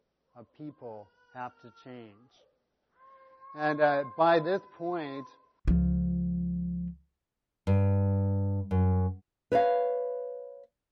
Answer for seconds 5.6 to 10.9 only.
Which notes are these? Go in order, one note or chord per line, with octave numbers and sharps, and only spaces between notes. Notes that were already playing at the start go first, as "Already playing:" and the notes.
C#2 F3
G2
F#2
B4 C#5 E5 F5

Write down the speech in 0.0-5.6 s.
of people have to change. And uh, by this point,